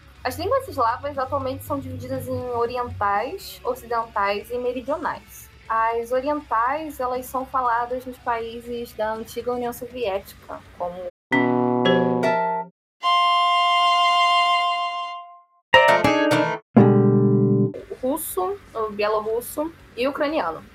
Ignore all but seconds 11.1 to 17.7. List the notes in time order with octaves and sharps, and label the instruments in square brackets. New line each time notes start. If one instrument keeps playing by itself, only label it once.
[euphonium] B2 [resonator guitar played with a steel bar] E3 [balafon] C#4
[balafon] F3 G4 C5
[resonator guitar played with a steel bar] A#4 E5 A5
[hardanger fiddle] F5 C6
[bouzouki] C5 [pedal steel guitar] D5 E5 A#5
[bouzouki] F3 G#3 A3
[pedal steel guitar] D4 D#4 [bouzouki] G#4 A4
[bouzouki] D#3 E3 A3
[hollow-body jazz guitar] B2 D3 D#3 G3 G#3 A#3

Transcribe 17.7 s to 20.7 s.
o russo, o bielorrusso e o ucraniano.